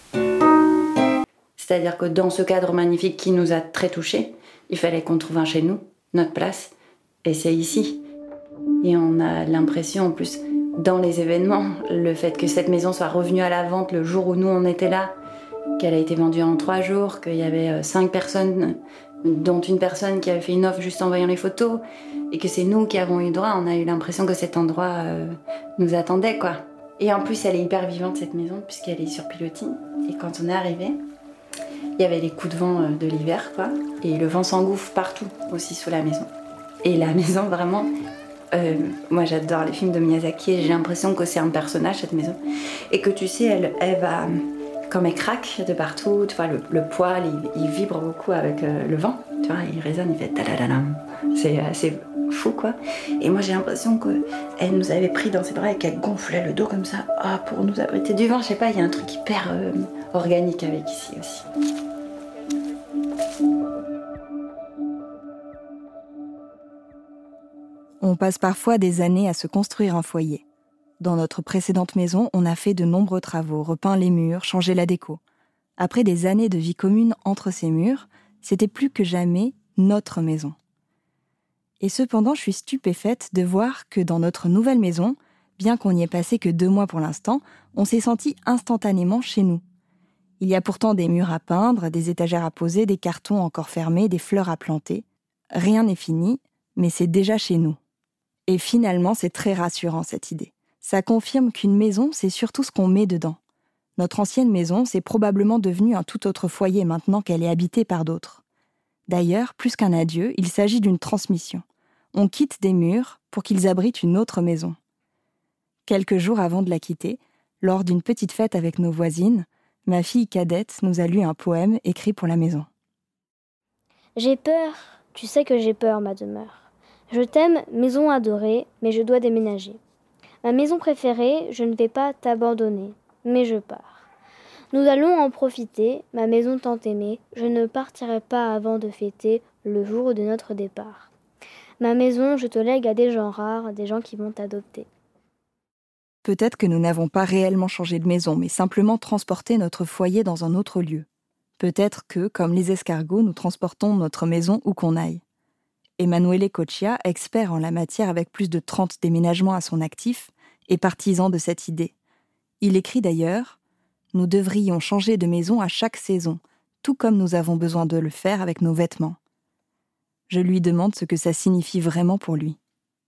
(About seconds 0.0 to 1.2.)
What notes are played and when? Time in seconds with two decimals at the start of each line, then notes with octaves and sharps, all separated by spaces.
0.13 D2 D4 F#4
0.41 D#4
0.96 C4 E5 G5